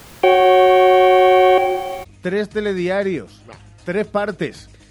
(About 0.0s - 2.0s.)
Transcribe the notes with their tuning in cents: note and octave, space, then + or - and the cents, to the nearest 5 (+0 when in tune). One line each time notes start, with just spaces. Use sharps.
F#4 +0 C#5 -15 G5 -25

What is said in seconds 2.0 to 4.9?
tres telediarios, tres partes.